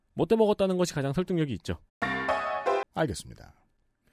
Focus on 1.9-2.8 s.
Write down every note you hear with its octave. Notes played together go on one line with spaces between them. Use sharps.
C2 F5 C#6 A6 A#6 D7
C#5 D#5 E5 F#5 G#5 C#6
F4 G4 B4 C5 E5 G5